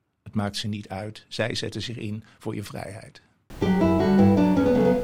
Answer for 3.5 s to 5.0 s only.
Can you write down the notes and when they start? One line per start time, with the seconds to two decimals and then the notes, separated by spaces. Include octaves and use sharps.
3.61 D3 F#3 G4
3.80 F#2 E4
3.99 D3 G3 F#4
4.18 G2 E4
4.37 F#3 D4
4.56 E2 C#4
4.66 B3
4.75 C#3 A3
4.80 F#3 B3